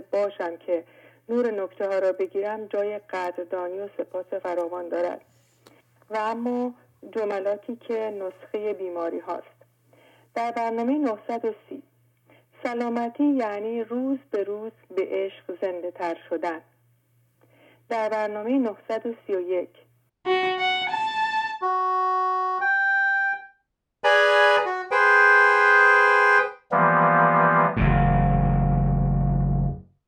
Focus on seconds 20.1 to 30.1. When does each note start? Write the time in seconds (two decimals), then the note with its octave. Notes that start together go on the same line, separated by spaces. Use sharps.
20.27 F#4
20.59 F#5
20.90 A5
21.62 F#4
22.61 G5
24.04 G#4 B4 D5 G#5 A#5 B5
24.65 F#4
24.91 G#4 B4 C5 G5
26.71 E3 F3 G3 A#3 B3
27.77 F#1 E2 A2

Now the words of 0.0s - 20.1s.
باشم که نور نکته ها را بگیرم جای قدردانی و سپاس فراوان دارد. و اما جملاتی که نسخه بیماری هاست. در برنامه 930 سلامتی یعنی روز به روز به عشق زنده تر شدن. در برنامه 931